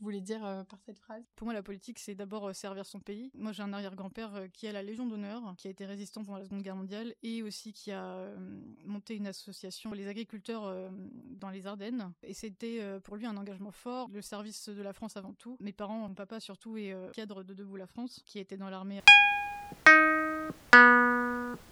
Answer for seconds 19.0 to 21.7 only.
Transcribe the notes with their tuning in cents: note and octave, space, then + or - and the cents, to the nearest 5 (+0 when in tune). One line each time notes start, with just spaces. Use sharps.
G#5 -30
D#4 +10
B3 -25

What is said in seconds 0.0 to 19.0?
voulais dire par cette phrase? Pour moi, la politique, c'est d'abord servir son pays. Moi, j'ai un arrière-grand-père qui a la Légion d'honneur, qui a été résistant pendant la Seconde Guerre mondiale, et aussi qui a euh, monté une association, les agriculteurs euh, dans les Ardennes. Et c'était euh, pour lui un engagement fort, le service de la France avant tout. Mes parents, mon papa surtout, est cadre de Debout la France, qui était dans l'armée